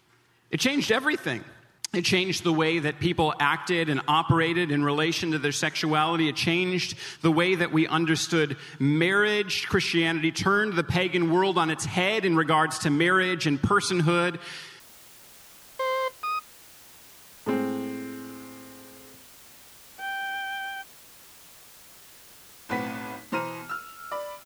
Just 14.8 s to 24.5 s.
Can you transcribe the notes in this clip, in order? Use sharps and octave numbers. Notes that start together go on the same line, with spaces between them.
C5
D#6
A2 G#3 C4
G5
B1 A2 C4 B4 F#5 B6
B2 E3 C5 A#5 F6 D#7
E6 F6
D5 B5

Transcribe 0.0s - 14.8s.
It changed everything. It changed the way that people acted and operated in relation to their sexuality. It changed the way that we understood marriage. Christianity turned the pagan world on its head in regards to marriage and personhood.